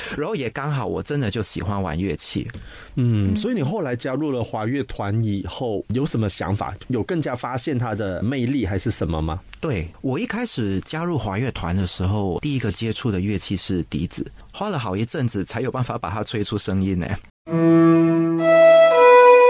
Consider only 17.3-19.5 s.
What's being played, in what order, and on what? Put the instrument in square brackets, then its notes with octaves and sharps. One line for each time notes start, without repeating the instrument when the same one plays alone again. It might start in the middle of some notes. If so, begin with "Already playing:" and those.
[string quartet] E3
E5
B4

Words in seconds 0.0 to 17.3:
然后也刚好我真的就喜欢玩乐器。嗯，所以你后来加入了华乐团以后，有什么想？想法有更加发现它的魅力还是什么吗？对我一开始加入华乐团的时候，第一个接触的乐器是笛子，花了好一阵子才有办法把它吹出声音呢。